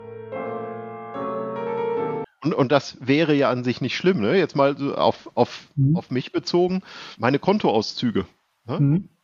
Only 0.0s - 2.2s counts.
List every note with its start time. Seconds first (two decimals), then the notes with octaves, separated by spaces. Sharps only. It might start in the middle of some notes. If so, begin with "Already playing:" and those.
Already playing: A2 A3 A#4
0.32 A#2 F3 A3 C5
1.14 C3 F#3 A3 C#5
1.56 A#4
1.66 A4
1.77 A#4
1.97 C3 D#3 A#3 A4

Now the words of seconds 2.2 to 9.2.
Und, und das wäre ja an sich nicht schlimm, ne? Jetzt mal so auf, auf, mhm. auf mich bezogen. Meine Kontoauszüge. Ne? Mhm.